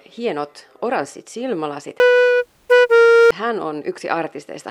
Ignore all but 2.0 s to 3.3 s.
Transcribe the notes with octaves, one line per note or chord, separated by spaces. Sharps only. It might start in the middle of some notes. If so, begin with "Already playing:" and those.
Already playing: B4
B4
A#4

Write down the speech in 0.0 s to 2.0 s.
hienot oranssit silmälasit.